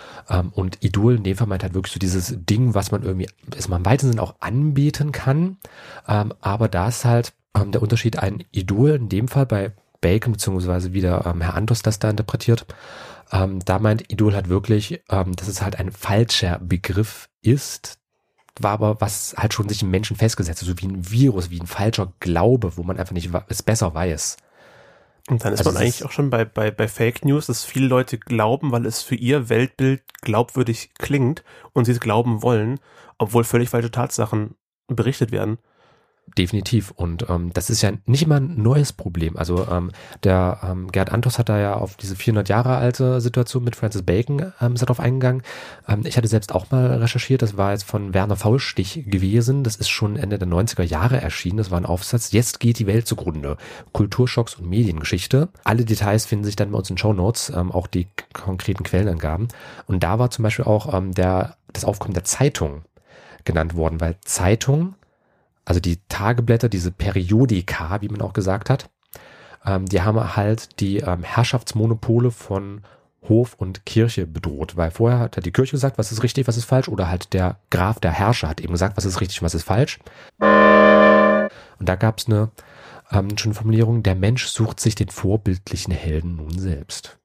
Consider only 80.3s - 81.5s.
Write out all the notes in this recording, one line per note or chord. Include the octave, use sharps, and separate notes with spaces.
D#2 G#3 D5